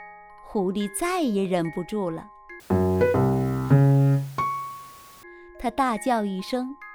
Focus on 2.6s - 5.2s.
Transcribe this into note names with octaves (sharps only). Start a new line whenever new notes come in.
F#2
B4
C2
C#3
C#6